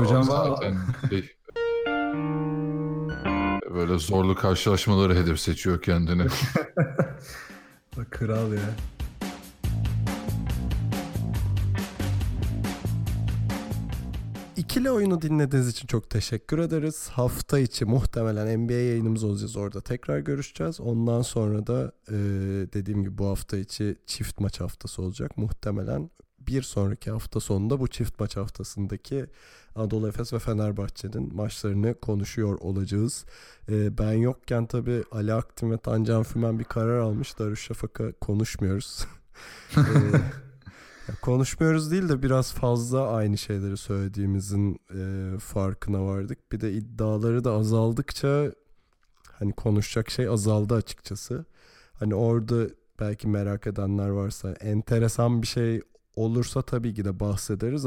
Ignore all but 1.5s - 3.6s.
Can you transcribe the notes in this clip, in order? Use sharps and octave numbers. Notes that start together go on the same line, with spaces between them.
A#4
D4 F5
D#3
C2 F#6
D#2 G3 D4 F4 B4 C#7